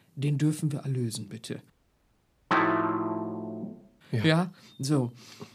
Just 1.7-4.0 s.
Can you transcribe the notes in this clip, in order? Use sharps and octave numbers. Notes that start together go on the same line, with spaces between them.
A2 F3 F#3 A3 D#4 E4